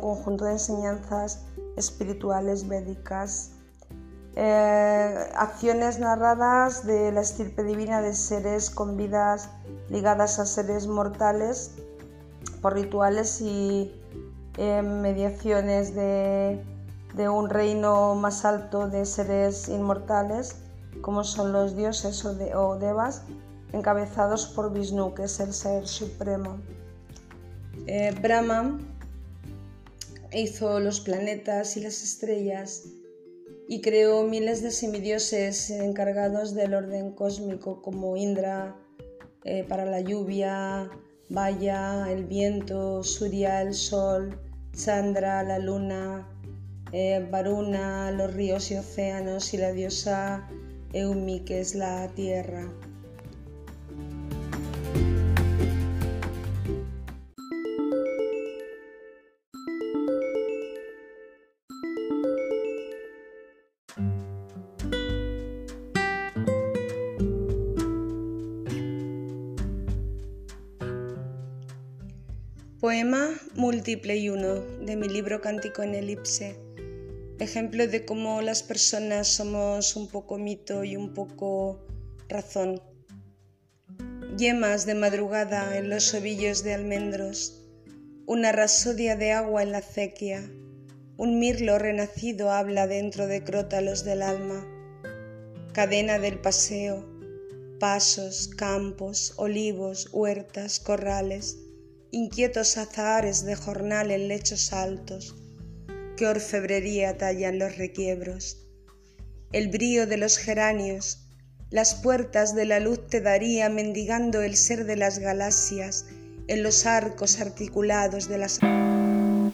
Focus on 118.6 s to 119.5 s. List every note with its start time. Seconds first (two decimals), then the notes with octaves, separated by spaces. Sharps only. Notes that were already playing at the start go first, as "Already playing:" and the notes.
118.62 G#3 E4 G4 D5 F5 F#5